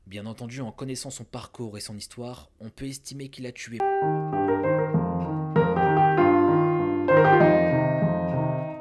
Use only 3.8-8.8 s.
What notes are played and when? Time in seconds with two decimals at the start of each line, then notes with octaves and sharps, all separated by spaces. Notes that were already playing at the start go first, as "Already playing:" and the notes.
Already playing: G4
4.02 D#3
4.32 G2 G4
4.48 A#4
4.63 D#3 C5
4.78 A#4
4.94 F2
5.25 D#3
5.56 F2 A#4
5.76 G4
5.86 D#3
5.97 G4
6.17 G2 F4
6.48 D#3
6.79 G2
7.08 D#3 C5
7.17 A#4
7.24 G4
7.32 F4
7.40 F2 D#4
7.71 C3 D#3
8.02 F2
8.33 C3 D#3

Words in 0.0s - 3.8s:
Bien entendu, en connaissant son parcours et son histoire, on peut estimer qu'il a tué